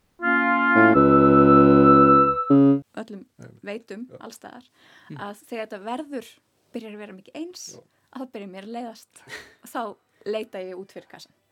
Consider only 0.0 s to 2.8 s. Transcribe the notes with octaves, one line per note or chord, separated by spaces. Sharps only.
A#3 C#4 F4
A2
C#2 B4 E6
C#3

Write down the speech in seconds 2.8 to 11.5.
öllum veitum ja. allstaðar mm. að þegar þetta verður byrjar að vera mikið eins Já. að þá byrja mér að leiðast og þá leita ég út fyrir kassan